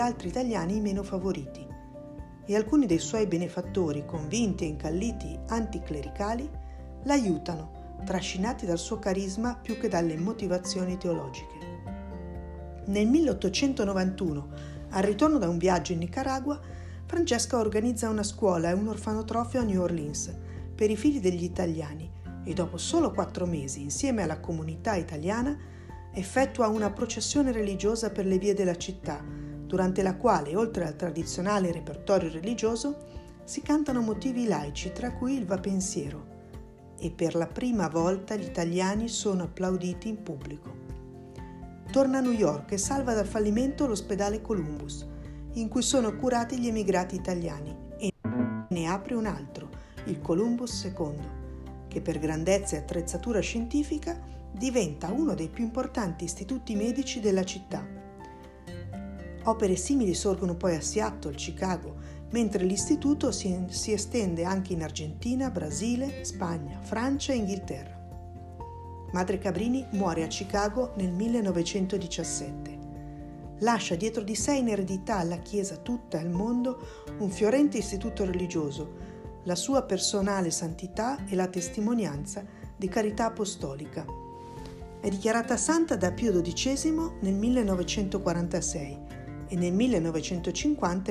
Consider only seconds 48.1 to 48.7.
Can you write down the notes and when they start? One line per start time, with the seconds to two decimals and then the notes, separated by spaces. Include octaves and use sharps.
48.24 A2
48.32 B2
48.39 A2